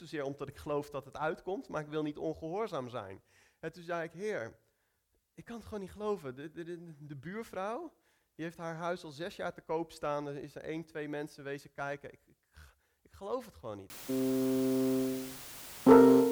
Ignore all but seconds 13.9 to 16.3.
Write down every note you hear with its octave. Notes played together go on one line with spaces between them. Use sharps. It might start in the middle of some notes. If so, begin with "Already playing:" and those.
C3
C3 C4 A4 A#4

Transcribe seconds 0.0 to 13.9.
zozeer omdat ik geloof dat het uitkomt, maar ik wil niet ongehoorzaam zijn. En toen zei ik, Heer, ik kan het gewoon niet geloven. De, buurvrouw, die heeft haar huis al zes jaar te koop staan. Er is er één, twee mensen wezen kijken. Ik, geloof het gewoon niet.